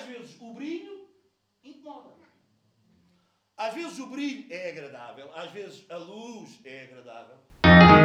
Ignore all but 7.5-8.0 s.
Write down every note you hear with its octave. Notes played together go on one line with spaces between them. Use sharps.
F2 D#4
G#4
D#3 G#3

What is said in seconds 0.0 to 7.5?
vezes o brilho incomoda. Às vezes o brilho é agradável, às vezes a luz é agradável,